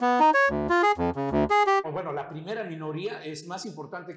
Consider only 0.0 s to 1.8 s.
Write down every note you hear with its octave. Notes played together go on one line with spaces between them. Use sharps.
B3
D#4
C#5
D2
F4
G#4
F2
C#3
D2
G#4
G4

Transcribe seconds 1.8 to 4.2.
o bueno, la primera minoría es más importante